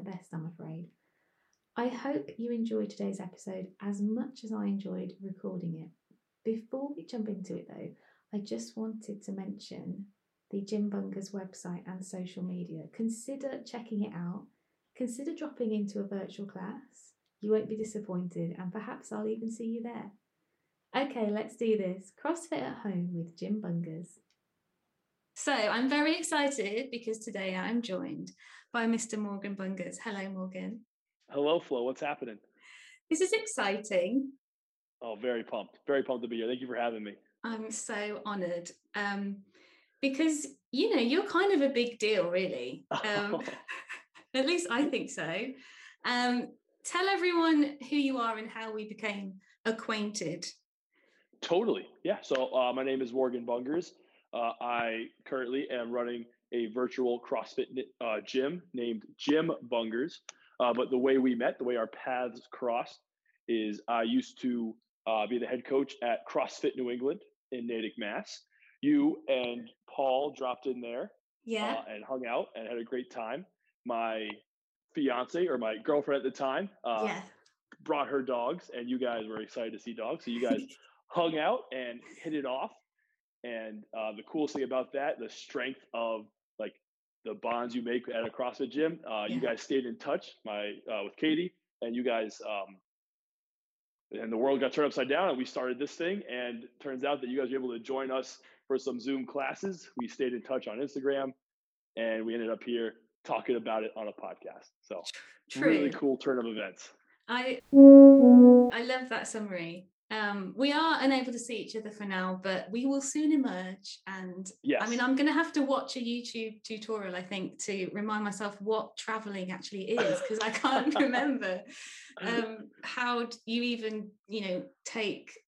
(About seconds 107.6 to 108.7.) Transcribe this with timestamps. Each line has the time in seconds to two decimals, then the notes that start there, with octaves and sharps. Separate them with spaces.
107.74 C#4
108.21 B3